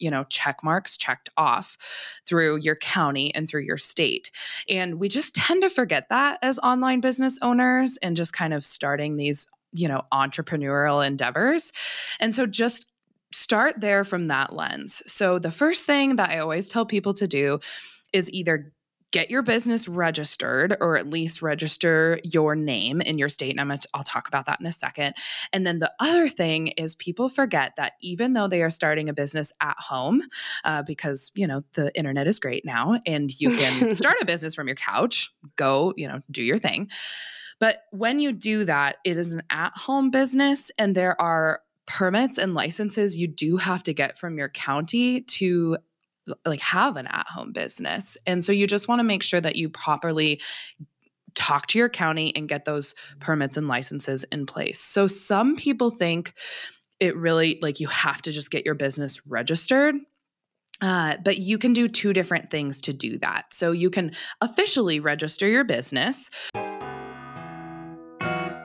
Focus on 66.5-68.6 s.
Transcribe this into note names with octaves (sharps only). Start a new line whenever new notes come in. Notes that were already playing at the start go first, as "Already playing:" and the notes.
G3 D#4 G4 A4 C5 G#5
C#2 B3
E3
E2 E3 F#3 F4 F#4 D#5 F5 F#5